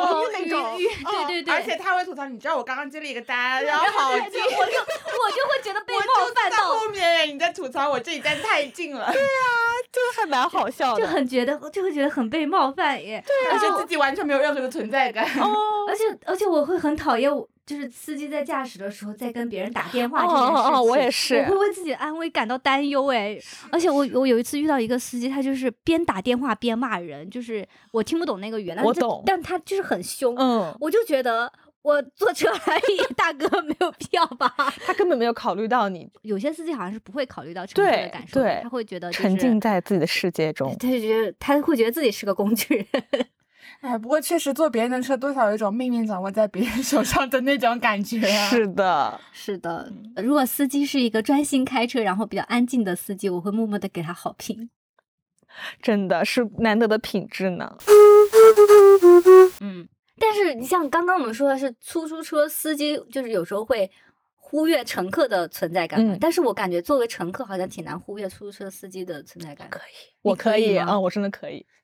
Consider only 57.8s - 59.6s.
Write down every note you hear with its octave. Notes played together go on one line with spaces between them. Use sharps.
G#4
A4
G#4
G#4
G4
F4
F#4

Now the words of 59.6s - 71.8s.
嗯，但是你像刚刚我们说的是出租车司机，就是有时候会忽略乘客的存在感。嗯但是我感觉作为乘客，好像挺难忽略出租车司机的存在感可以我可以啊、我真的可以。